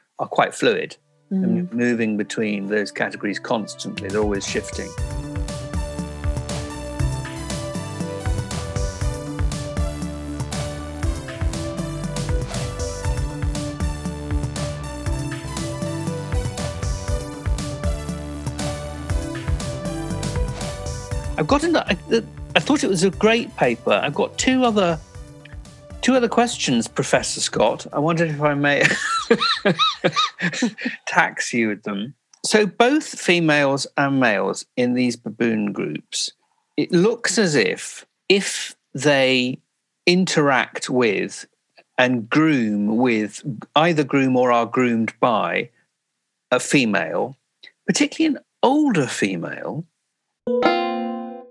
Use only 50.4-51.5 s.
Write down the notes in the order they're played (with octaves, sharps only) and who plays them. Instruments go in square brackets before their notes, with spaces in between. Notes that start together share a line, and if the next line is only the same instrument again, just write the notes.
[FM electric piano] A#3 B4
[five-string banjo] C4 F4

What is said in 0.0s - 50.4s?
are quite fluid. Mm. And moving between those categories constantly. They're always shifting. Got. I, I thought it was a great paper. I've got two other two other questions, Professor Scott. I wondered if I may tax you with them. So both females and males in these baboon groups, it looks as if if they interact with and groom with either groom or are groomed by a female, particularly an older female,